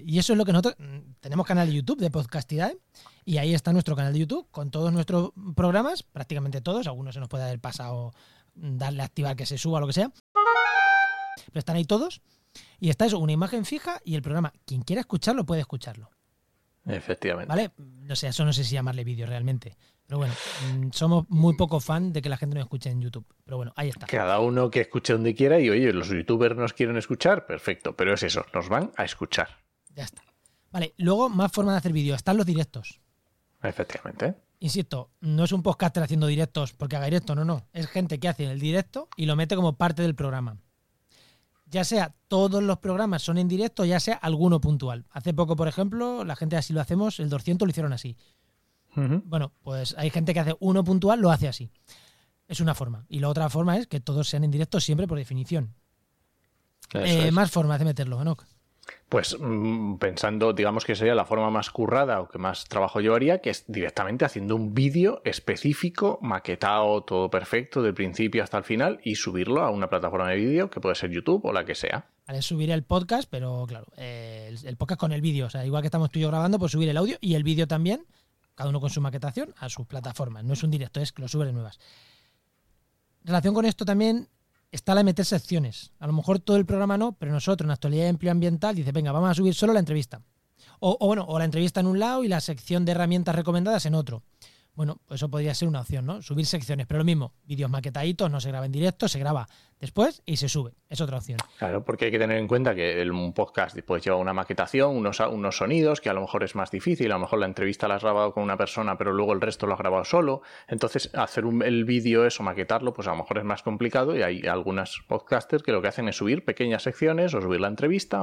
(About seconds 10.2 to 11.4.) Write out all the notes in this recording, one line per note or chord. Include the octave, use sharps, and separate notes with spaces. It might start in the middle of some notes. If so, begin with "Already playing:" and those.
G#4
A#4
F#5
G#5
G5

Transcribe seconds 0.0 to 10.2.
Y eso es lo que nosotros. mm, Tenemos canal de YouTube de Podcastidae. Y ahí está nuestro canal de YouTube con todos nuestros programas, prácticamente todos. Algunos se nos puede haber pasado mm, darle a activar que se suba o lo que sea.